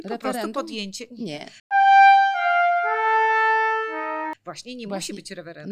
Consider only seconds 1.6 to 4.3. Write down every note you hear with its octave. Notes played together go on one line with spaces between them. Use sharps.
G5
F5
A4
D#4